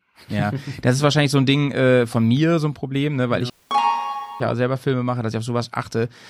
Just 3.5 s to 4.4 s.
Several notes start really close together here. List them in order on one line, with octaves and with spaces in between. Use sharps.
C#6 G#5 A#5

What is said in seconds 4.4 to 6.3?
ja selber Filme mache, dass ich auf sowas achte.